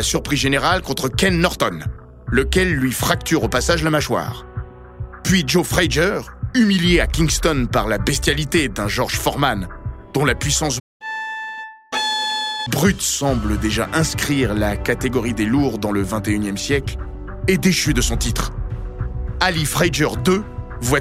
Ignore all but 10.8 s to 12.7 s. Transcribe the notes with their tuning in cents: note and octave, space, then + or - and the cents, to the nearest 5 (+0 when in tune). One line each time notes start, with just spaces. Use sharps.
A5 +0
A5 -35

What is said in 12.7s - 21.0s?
brute semble déjà inscrire la catégorie des lourds dans le 21e siècle, est déchu de son titre. Ali Frazier II voit